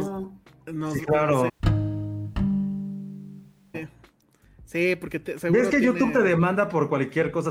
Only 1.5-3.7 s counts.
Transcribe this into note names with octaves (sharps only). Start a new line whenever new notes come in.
G#2 D#3
D3 G3